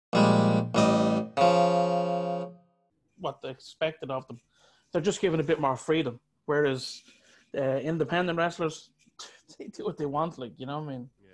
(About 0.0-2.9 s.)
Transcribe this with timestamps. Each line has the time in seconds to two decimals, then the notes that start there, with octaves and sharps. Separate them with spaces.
0.13 A#1 G3 G#3
0.75 A1 G3 D#5
1.37 C#3 F3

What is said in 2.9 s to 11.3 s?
what they expected of them. They're just given a bit more freedom. Whereas uh, independent wrestlers, they do what they want. Like you know what I mean.